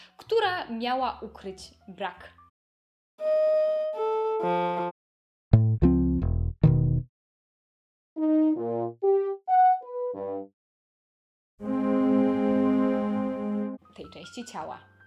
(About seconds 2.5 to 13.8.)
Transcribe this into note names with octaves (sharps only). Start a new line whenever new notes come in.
D#5
A4
F3
A2
C#2 F3 C4
E1
E1 B2 D#3
D#4
A#2
G4
F#5
B4
G2
G#3 C4